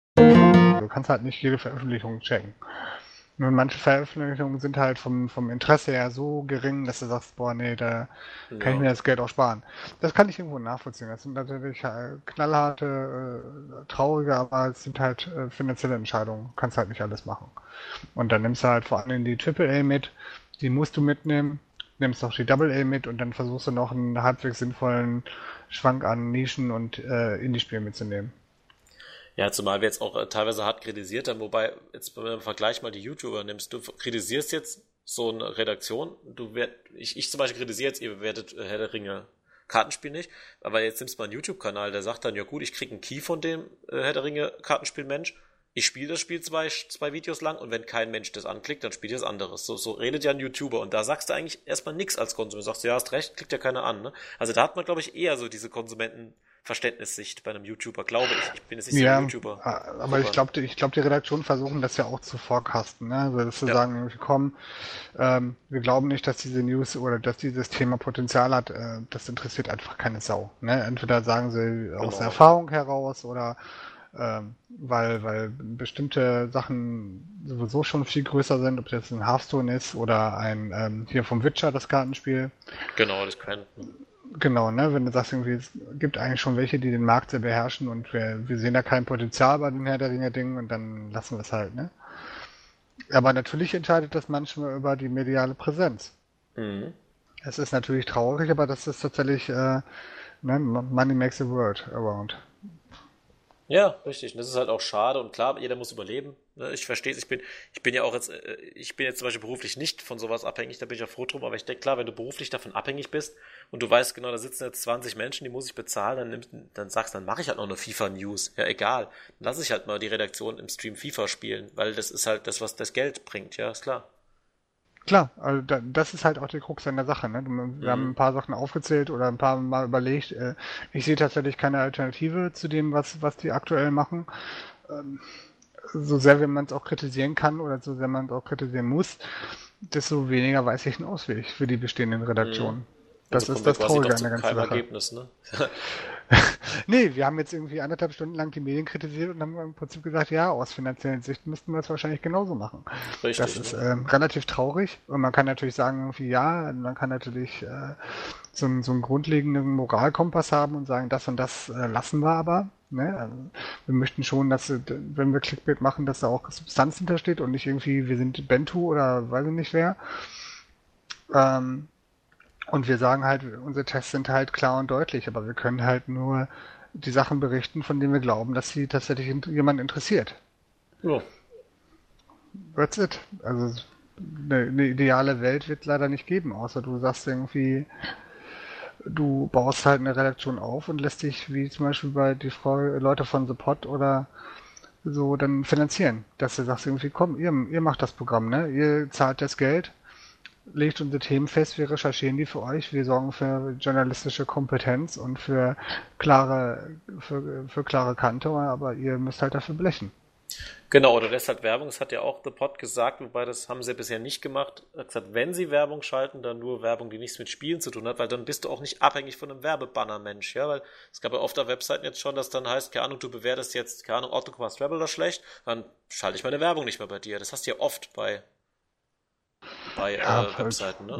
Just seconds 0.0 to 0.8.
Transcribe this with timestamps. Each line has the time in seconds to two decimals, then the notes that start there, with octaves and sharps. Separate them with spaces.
0.17 D#3 A#3
0.35 F3
0.42 F4
0.54 F3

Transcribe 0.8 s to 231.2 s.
Du kannst halt nicht jede Veröffentlichung checken. Manche Veröffentlichungen sind halt vom, vom Interesse her so gering, dass du sagst, boah, nee, da ja. kann ich mir das Geld auch sparen. Das kann ich irgendwo nachvollziehen. Das sind natürlich äh, knallharte, äh, traurige, aber es sind halt äh, finanzielle Entscheidungen. Du kannst halt nicht alles machen. Und dann nimmst du halt vor allem die AAA mit, die musst du mitnehmen, nimmst auch die Double A mit und dann versuchst du noch einen halbwegs sinnvollen Schwank an Nischen und äh, Indie-Spielen mitzunehmen. Ja, zumal wir jetzt auch äh, teilweise hart kritisiert haben, wobei, jetzt wenn du im Vergleich mal die YouTuber nimmst, du kritisierst jetzt so eine Redaktion, du werd, ich, ich zum Beispiel kritisiere jetzt, ihr bewertet äh, Herr der Ringe Kartenspiel nicht, aber jetzt nimmst du mal einen YouTube-Kanal, der sagt dann, ja gut, ich krieg einen Key von dem äh, Herr der Ringe Kartenspiel-Mensch, ich spiele das Spiel zwei, zwei Videos lang und wenn kein Mensch das anklickt, dann spielt ihr das anderes. So, so redet ja ein YouTuber und da sagst du eigentlich erstmal nichts als Konsument. Du sagst, ja, hast recht, klickt ja keiner an. Ne? Also da hat man, glaube ich, eher so diese Konsumentenverständnissicht bei einem YouTuber, glaube ich. Ich bin jetzt nicht ja, so ein YouTuber. Aber YouTuber. ich glaube, ich glaube, die Redaktionen versuchen das ja auch zu forecasten. Ne? Also, dass sie ja. sagen, komm, ähm, wir glauben nicht, dass diese News oder dass dieses Thema Potenzial hat. Äh, das interessiert einfach keine Sau. Ne? Entweder sagen sie aus genau. Erfahrung heraus oder ähm, weil, weil bestimmte Sachen sowieso schon viel größer sind, ob das jetzt ein Hearthstone ist oder ein ähm, hier vom Witcher das Kartenspiel. Genau, das kann. Genau, ne, wenn du sagst, irgendwie, es gibt eigentlich schon welche, die den Markt sehr beherrschen und wir, wir sehen da kein Potenzial bei den Herr der Ringe Dingen und dann lassen wir es halt, ne? Aber natürlich entscheidet das manchmal über die mediale Präsenz. Mhm. Es ist natürlich traurig, aber das ist tatsächlich äh, ne, Money makes the world around. Ja, richtig. Und das ist halt auch schade und klar, jeder muss überleben. Ne? Ich verstehe es. Ich bin, ich bin ja auch jetzt, äh, ich bin jetzt zum Beispiel beruflich nicht von sowas abhängig, da bin ich auch froh drum, aber ich denke, klar, wenn du beruflich davon abhängig bist und du weißt genau, da sitzen jetzt 20 Menschen, die muss ich bezahlen, dann nimmst, dann sagst, dann mache ich halt noch eine FIFA-News. Ja, egal. Dann lass ich halt mal die Redaktion im Stream FIFA spielen, weil das ist halt das, was das Geld bringt, ja, ist klar. Klar, also da, das ist halt auch die Krux an der Sache. Ne? Wir mhm. haben ein paar Sachen aufgezählt oder ein paar Mal überlegt. Äh, ich sehe tatsächlich keine Alternative zu dem, was, was die aktuell machen. So sehr wie man es auch kritisieren kann oder so sehr man es auch kritisieren muss, desto weniger weiß ich einen Ausweg für die bestehenden Redaktionen. Mhm. Das also ist das Traurige an der ganzen Sache. Ergebnis, ne? nee, wir haben jetzt irgendwie anderthalb Stunden lang die Medien kritisiert und haben im Prinzip gesagt, ja, aus finanziellen Sicht müssten wir es wahrscheinlich genauso machen. Richtig, das ist äh, relativ traurig und man kann natürlich sagen, irgendwie ja, man kann natürlich äh, so, einen, so einen grundlegenden Moralkompass haben und sagen, das und das äh, lassen wir aber. Ne? Also, wir möchten schon, dass, wenn wir Clickbait machen, dass da auch Substanz hintersteht und nicht irgendwie, wir sind Bentu oder weiß ich nicht wer. Ähm, und wir sagen halt, unsere Tests sind halt klar und deutlich, aber wir können halt nur die Sachen berichten, von denen wir glauben, dass sie tatsächlich jemand interessiert. Ja. That's it. Also eine, eine ideale Welt wird es leider nicht geben, außer du sagst irgendwie, du baust halt eine Redaktion auf und lässt dich, wie zum Beispiel bei die Frau, Leute von The Pod oder so, dann finanzieren. Dass du sagst irgendwie, komm, ihr, ihr macht das Programm, ne? Ihr zahlt das Geld legt unsere Themen fest, wir recherchieren die für euch, wir sorgen für journalistische Kompetenz und für klare, für, für klare Kante, aber ihr müsst halt dafür blechen. Genau, oder deshalb Werbung, das hat ja auch The Pod gesagt, wobei das haben sie bisher nicht gemacht. Er hat gesagt, wenn sie Werbung schalten, dann nur Werbung, die nichts mit Spielen zu tun hat, weil dann bist du auch nicht abhängig von einem Werbebanner-Mensch, ja, weil es gab ja oft auf Webseiten jetzt schon, dass dann heißt, keine Ahnung, du bewertest jetzt, keine Ahnung, Octopus Traveler schlecht, dann schalte ich meine Werbung nicht mehr bei dir. Das hast du ja oft bei bei ja, äh, Webseiten, ne?